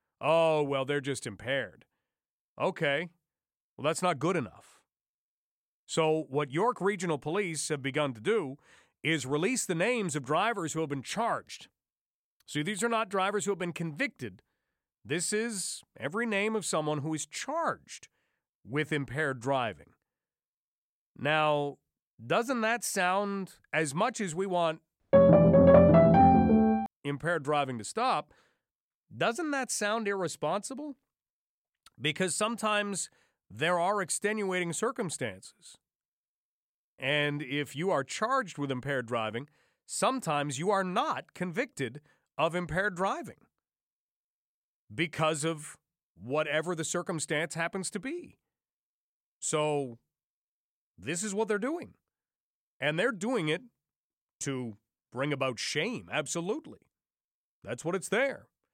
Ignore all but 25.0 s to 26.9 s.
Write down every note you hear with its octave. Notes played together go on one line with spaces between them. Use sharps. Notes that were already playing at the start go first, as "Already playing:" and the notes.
F1 C#5
E3 D5
F1
C#5
F2
C#5
F1 D5
E3
E5
F1
F2 G5
D2
A3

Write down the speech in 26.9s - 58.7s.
impaired driving to stop, doesn't that sound irresponsible? Because sometimes there are extenuating circumstances. And if you are charged with impaired driving, sometimes you are not convicted of impaired driving because of whatever the circumstance happens to be. So, this is what they're doing. And they're doing it to bring about shame, absolutely. That's what it's there.